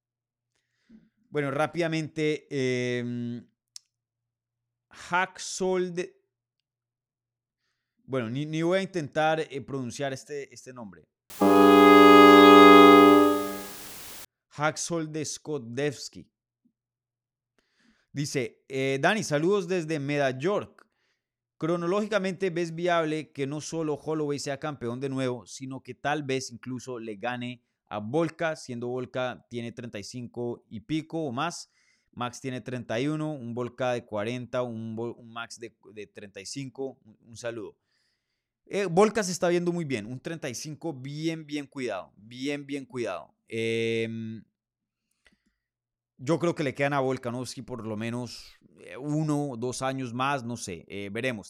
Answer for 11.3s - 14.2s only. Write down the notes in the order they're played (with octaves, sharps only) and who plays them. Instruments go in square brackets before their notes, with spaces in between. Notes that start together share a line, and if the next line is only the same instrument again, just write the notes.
[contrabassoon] G2 [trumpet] G#4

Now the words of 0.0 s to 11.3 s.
Bueno, rápidamente, eh, Hacksold. Bueno, ni, ni, voy a intentar eh, pronunciar este, este nombre.